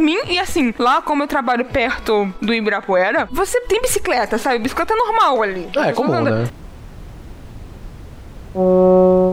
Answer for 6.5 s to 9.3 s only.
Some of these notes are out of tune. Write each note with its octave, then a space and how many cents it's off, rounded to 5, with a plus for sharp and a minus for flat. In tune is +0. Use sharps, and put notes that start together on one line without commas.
F#3 -5